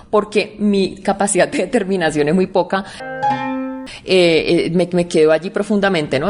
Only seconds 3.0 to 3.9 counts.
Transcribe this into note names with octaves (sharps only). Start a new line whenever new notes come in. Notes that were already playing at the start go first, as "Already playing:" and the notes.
Already playing: D#3 C4
G#5
C4 A5